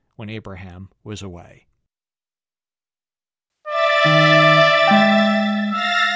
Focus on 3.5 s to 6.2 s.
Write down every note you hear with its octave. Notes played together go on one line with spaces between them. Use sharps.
D5 E5 A6
D#3
G#3 G5
F5 E6 A6 A#6